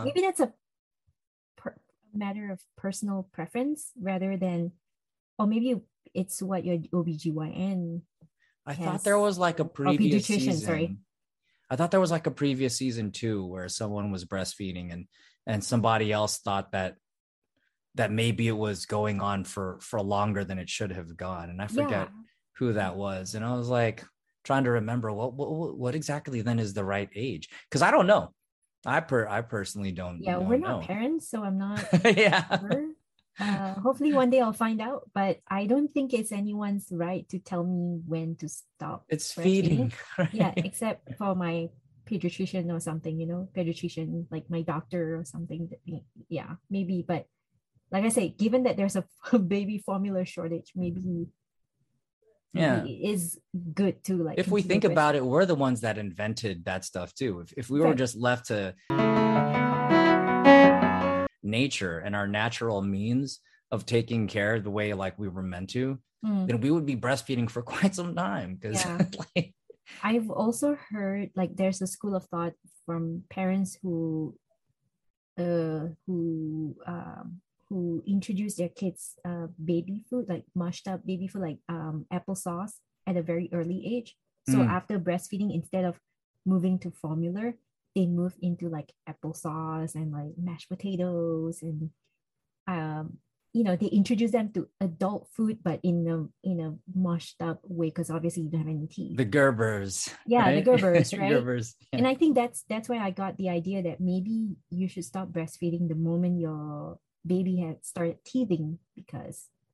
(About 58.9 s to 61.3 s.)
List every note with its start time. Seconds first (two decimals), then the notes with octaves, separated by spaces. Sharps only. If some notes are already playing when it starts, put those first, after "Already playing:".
Already playing: C#3 E3
58.98 A3
59.16 A3
59.36 D3
59.54 B3
59.72 B3
59.90 F#3 E4
60.09 F#4
60.27 B3
60.45 F#2 C#4
60.64 F#2
60.82 F#2
61.01 C#4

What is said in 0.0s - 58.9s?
maybe that's a per- matter of personal preference rather than or maybe it's what your OBGYN I thought there was like a previous season. sorry. I thought there was like a previous season too where someone was breastfeeding and and somebody else thought that that maybe it was going on for for longer than it should have gone and I forget yeah who that was and I was like trying to remember what what, what exactly then is the right age because I don't know. I per I personally don't. yeah don't we're not know. parents so i'm not yeah. sure. Uh, hopefully one day i'll find out but i don't think it's anyone's right to tell me when to stop It's feeding. yeah except for my pediatrician or something you know pediatrician like my doctor or something yeah maybe but like i say given that there's a baby formula shortage maybe Yeah. is good too like if we think breast- about it, we're the ones that invented that stuff too. If, if we were Right. just left to